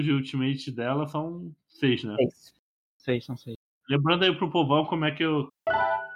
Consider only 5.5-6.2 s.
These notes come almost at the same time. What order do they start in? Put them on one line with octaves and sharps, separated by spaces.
E5 F#6 A5 B5 G5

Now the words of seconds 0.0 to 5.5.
de Ultimate dela são seis, né? Isso. Seis são seis. Lembrando aí pro povão como é que eu